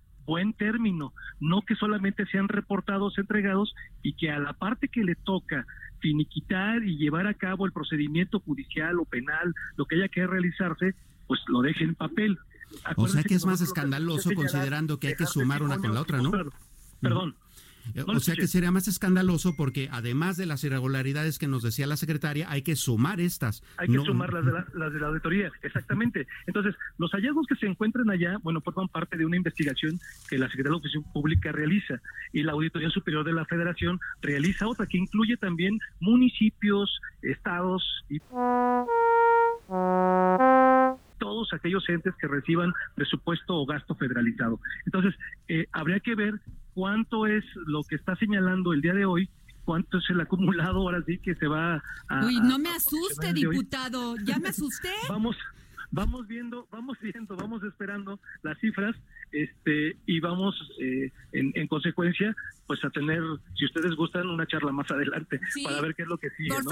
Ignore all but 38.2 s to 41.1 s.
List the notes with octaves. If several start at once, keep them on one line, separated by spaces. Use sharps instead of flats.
B3
A#4
F#3
C4